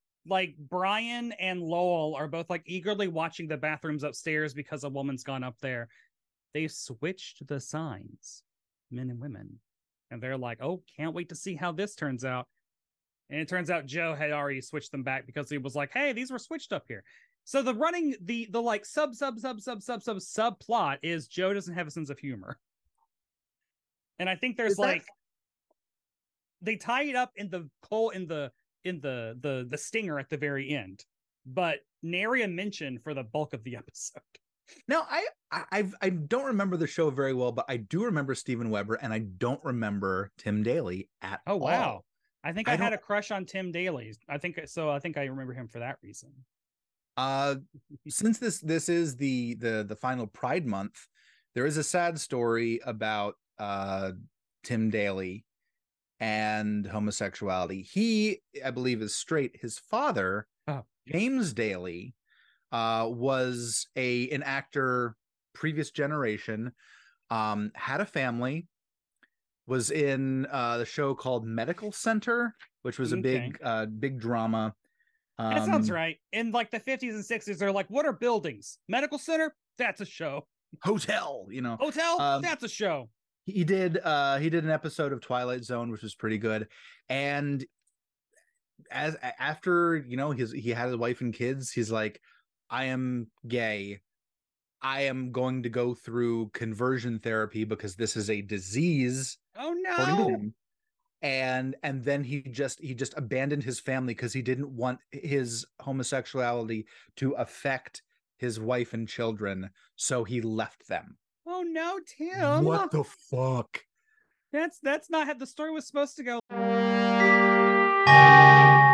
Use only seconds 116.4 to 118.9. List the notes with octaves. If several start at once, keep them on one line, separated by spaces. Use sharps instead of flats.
G3 A#3
G4 B6
C#2 D#3 D#5 G5 G#5 C#6 A#6